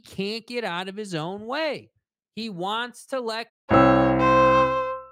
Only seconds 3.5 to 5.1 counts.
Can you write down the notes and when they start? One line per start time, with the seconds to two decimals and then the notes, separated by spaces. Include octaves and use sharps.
3.71 C2 C4 C#5 E6
4.20 C5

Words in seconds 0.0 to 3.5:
can't get out of his own way. He wants to let